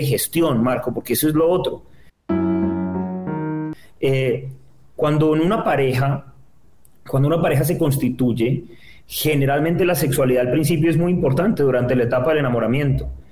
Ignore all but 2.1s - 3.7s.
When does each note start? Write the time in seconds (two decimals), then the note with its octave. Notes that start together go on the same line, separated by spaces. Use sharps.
2.29 F#2 E4
2.63 F#2
2.94 F#3
3.27 D#3